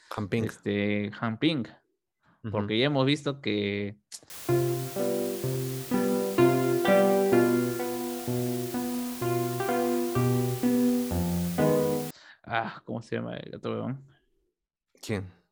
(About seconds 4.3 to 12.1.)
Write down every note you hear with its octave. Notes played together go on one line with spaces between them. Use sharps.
C3 F4
G3 B3
C3
G3 B3
C3 F4
G3 B3 G4
B2 F4
B3
B2
B3
B2 F4
G4
B3 F4
B2 G4
B3
F2
D#3 G#3 B3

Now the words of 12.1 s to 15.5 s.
ah, ¿cómo se llama el otro weón? ¿Quién?